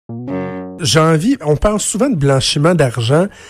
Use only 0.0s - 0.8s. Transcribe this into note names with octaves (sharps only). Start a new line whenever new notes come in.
A#2
B2
F#2 C#3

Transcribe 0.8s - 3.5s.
J'ai envie, on parle souvent de blanchiment d'argent.